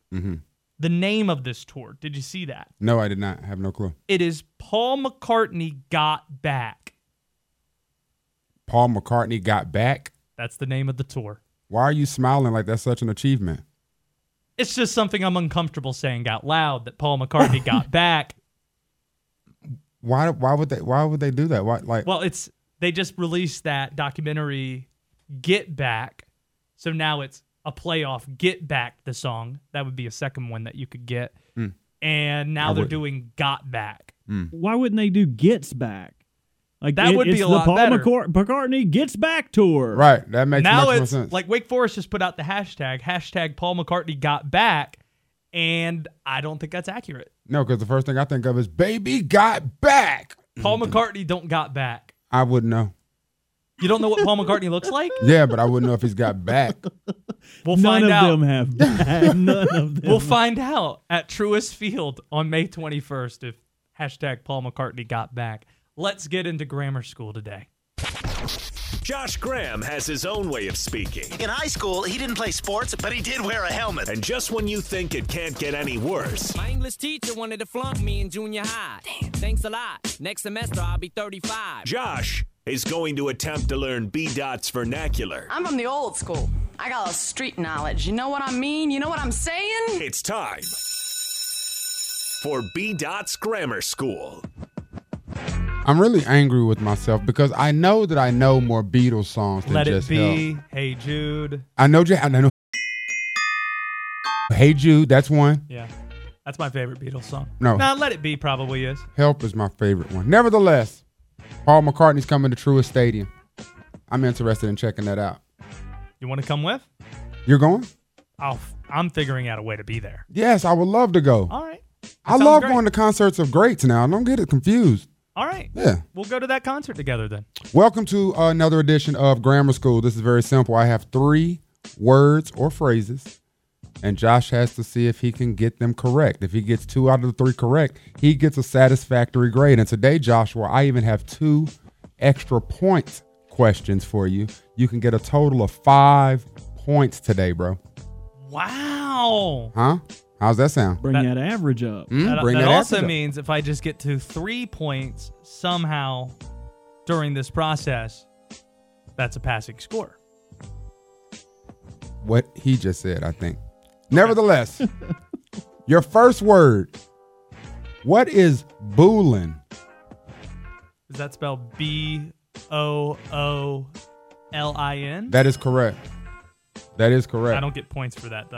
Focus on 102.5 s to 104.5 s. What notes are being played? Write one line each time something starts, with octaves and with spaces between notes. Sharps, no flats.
B6 C7 D#7 F#7
C7 D#7
D6 D#6 A6 A#6 C7 D#7
A5 C#6 D#6 G6